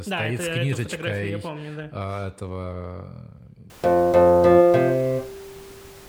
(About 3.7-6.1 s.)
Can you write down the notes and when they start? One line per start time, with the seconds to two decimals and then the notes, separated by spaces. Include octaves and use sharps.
3.84 F2
4.14 F2
4.44 F3
4.74 C3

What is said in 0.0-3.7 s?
да, стоит это, с книжечкой я помню, да. А, этого